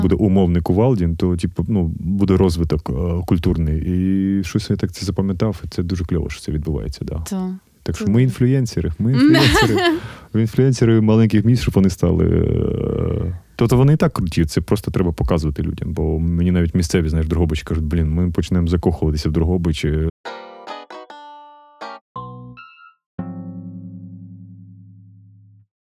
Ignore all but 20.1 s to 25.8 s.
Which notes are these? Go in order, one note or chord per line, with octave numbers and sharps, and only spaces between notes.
F3 G3 A#3 A#4 B4
G3 B3 D4 G#4 D#5
D#4 F#4 B4
D4
A3 C#4 G4 A#4
B1 B3 C6
E6 F6
G#2 F3 F#3 C4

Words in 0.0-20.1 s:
буде умовний Кувалдін, то типу, ну, буде розвиток е, культурний. І щось я так це запам'ятав, і це дуже кльово, що це відбувається. Да. Так. Так що ми інфлюєнсери. Ми інфлюєнсери. Інфлюєнсери маленьких міст, щоб вони стали. Тобто вони і так круті, це просто треба показувати людям. Бо мені навіть місцеві, знаєш, Дрогобичі кажуть, блін, ми почнемо закохуватися в Дрогобичі